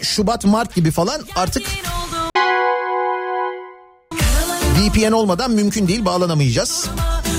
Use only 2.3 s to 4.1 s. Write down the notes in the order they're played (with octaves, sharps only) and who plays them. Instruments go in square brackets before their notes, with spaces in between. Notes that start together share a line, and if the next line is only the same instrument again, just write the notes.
[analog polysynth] F#4 B4 F#5 G#5 B5 C6